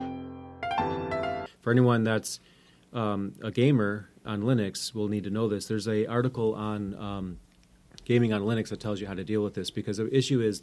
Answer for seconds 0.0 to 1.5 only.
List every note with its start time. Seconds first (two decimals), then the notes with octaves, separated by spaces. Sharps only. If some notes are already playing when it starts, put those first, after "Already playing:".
Already playing: F1 F2 C3 G5
0.63 F5
0.71 G5
0.78 G1 F2 E3 G3 A5
1.11 E5
1.23 F5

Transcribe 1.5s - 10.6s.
for anyone that's um, a gamer on Linux, will need to know this. There's a article on um, gaming on Linux that tells you how to deal with this because the issue is